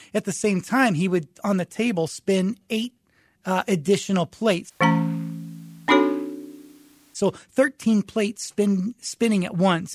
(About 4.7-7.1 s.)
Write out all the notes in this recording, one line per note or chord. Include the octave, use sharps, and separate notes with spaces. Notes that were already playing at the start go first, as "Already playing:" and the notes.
E3 A3 C#4 A#5
C4 D4 D#4 F#4 A4 C#5